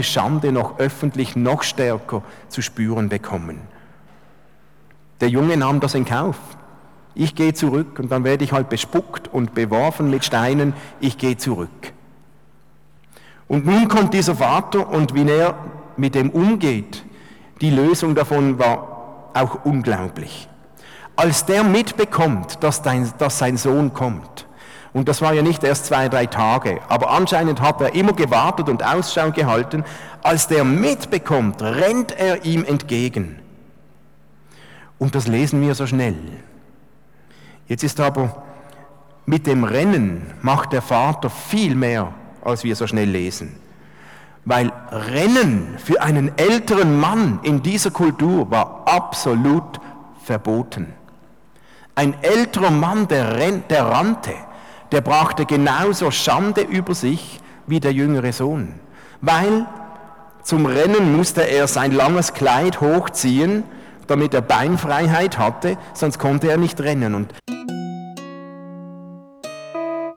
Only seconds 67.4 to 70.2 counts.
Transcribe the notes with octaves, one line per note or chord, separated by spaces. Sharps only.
B3 E4
F3 F#5
C#4
D3 D#5
E4 D#6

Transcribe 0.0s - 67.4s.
Schande noch öffentlich noch stärker zu spüren bekommen. Der Junge nahm das in Kauf. Ich gehe zurück und dann werde ich halt bespuckt und beworfen mit Steinen. Ich gehe zurück. Und nun kommt dieser Vater und wie er mit dem umgeht, die Lösung davon war auch unglaublich. Als der mitbekommt, dass, dein, dass sein Sohn kommt, und das war ja nicht erst zwei, drei Tage, aber anscheinend hat er immer gewartet und Ausschau gehalten, als der mitbekommt, rennt er ihm entgegen. Und das lesen wir so schnell. Jetzt ist aber mit dem Rennen macht der Vater viel mehr als wir so schnell lesen. Weil Rennen für einen älteren Mann in dieser Kultur war absolut verboten. Ein älterer Mann, der, renn, der rannte, der brachte genauso Schande über sich wie der jüngere Sohn. Weil zum Rennen musste er sein langes Kleid hochziehen damit er Beinfreiheit hatte, sonst konnte er nicht rennen. Und